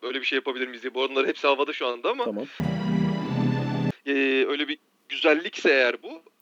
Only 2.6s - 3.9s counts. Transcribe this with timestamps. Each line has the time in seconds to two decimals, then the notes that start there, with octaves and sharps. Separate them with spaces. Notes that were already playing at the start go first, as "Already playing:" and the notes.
Already playing: E2 C#3 E3 G3 A#3 B5
3.15 C3 E3 G#3 B3 D4 A5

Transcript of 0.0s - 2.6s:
Öyle bir şey yapabilir miyiz diye. Bu arada hepsi havada şu anda ama Tamam.